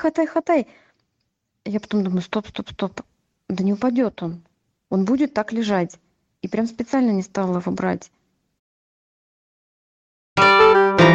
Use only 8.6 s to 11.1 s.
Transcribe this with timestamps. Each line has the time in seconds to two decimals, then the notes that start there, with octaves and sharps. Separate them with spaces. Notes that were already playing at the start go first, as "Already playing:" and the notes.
10.37 G3 D5
10.59 A4
10.74 G4
10.98 E3 F3 A#5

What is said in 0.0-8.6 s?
хатай, хатай. Я потом думаю, стоп, стоп, стоп, да не упадет он, он будет так лежать. И прям специально не стала его брать.